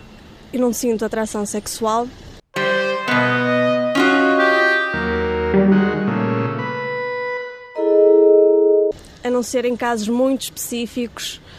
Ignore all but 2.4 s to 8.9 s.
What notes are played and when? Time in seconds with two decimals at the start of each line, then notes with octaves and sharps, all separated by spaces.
2.56 G3 C5
3.08 B2 B3 D#5
3.95 C#4 F4 F#4 D#5
4.39 G4
4.93 D#2 F#3 A#3
5.54 G3
5.72 D#3 G#3 F#4
6.07 A#2 C#3 A3
6.59 B4
7.75 E4 G#4 A4 D#5 A#5